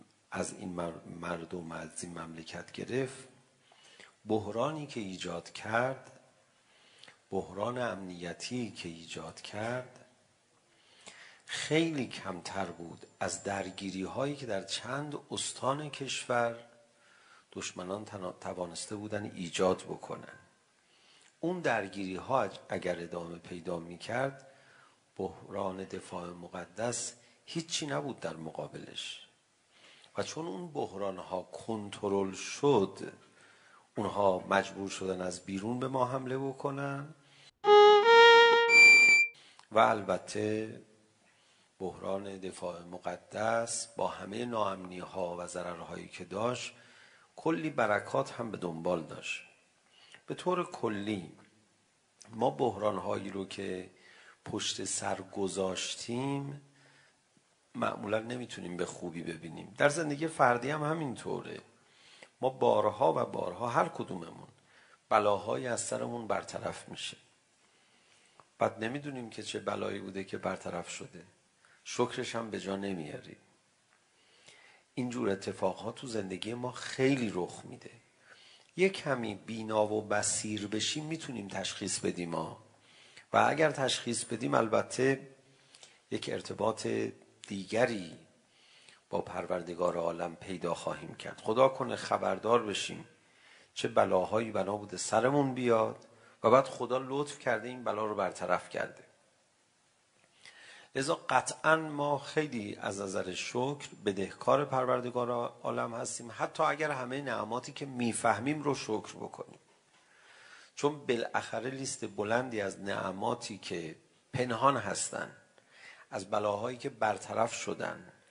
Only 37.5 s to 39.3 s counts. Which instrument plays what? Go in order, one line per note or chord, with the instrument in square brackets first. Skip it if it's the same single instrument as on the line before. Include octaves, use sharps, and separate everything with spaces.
[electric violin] G#4
A#4
D7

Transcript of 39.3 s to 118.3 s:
و البته بحران دفاع مقدس با همه ناامنی ها و ضرر هایی که داشت کلی برکات هم به دنبال داشت. به طور کلی ما بحران هایی رو که پشت سر گذاشتیم معمولا نمیتونیم به خوبی ببینیم. در زندگی فردی هم همینطوره. ما بارها و بارها هر کدوممون بلاهای از سرمون برطرف میشه. بعد نمیدونیم که چه بلایی بوده که برطرف شده. شکرش هم به جا نمیاریم این جور اتفاقها تو زندگی ما خیلی رخ میده. یه کمی بینا و بصیر بشیم میتونیم تشخیص بدیم ما و اگر تشخیص بدیم البته یک ارتباط دیگری با پروردگار عالم پیدا خواهیم کرد. خدا کنه خبردار بشیم چه بلاهایی بنا بوده سرمون بیاد و بعد خدا لطف کرده این بلا رو برطرف کرده. لذا قطعا ما خیلی از نظر شکر بدهکار پروردگار عالم هستیم. حتی اگر همه نعماتی که میفهمیم رو شکر بکنیم. چون بالاخره لیست بلندی از نعماتی که پنهان هستند از بلاهایی که برطرف شدن